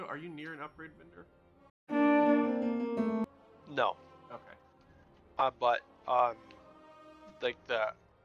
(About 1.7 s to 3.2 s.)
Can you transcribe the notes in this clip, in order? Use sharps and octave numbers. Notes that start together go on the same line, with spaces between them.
A#3 D4
A#3
C4
A#3
A#3
A3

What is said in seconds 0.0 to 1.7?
Are you near an upgrade vendor?